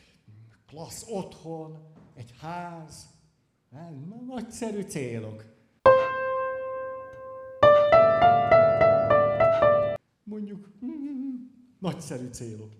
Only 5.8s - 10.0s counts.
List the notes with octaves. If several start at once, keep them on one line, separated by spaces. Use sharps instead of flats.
C5
D5
E5
F5
E5
E5
D5
E5
D5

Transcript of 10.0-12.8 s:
Mondjuk, nagyszerű célok.